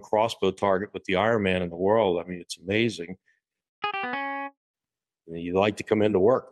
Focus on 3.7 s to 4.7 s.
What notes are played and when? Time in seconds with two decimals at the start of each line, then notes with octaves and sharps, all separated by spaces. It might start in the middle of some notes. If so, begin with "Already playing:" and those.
3.84 G#4
3.94 G4
4.03 B3
4.13 C#4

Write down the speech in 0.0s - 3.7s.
crossbow target with the Ironman in the world. I mean, it's amazing.